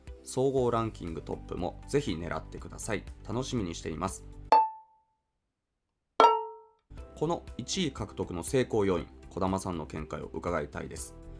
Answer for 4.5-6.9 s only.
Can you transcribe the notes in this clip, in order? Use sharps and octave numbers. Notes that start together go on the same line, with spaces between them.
A5
A4 A#5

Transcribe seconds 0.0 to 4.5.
総合ランキングトップもぜひ狙ってください。楽しみにしています。